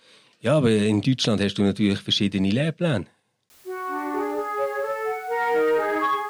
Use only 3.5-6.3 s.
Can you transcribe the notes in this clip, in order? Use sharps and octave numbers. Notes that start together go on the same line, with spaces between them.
F#4
D4
G#4
G#4
C#5
A4
F#5
A#4
D#4
G#4
C#6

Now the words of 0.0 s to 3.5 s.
ja, aber in Deutschland hast du natürlich verschiedene Lehrpläne